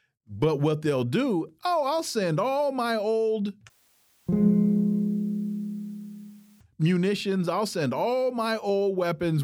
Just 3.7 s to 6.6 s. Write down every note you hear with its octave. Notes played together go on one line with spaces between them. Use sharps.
F3 G#3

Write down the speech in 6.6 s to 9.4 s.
munitions, I'll send all my old weapons.